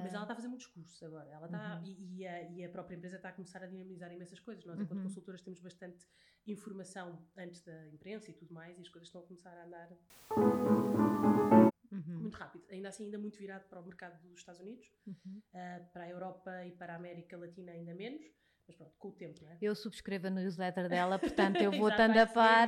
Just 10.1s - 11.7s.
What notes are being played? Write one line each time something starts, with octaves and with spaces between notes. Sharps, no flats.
A4
A2 G#3 B3 G#4
A2 G#3 B3
A2 G#3 D4
A2 G#3 D4 G#4
G#4
A2 F#3 A3 C#4 E4 A4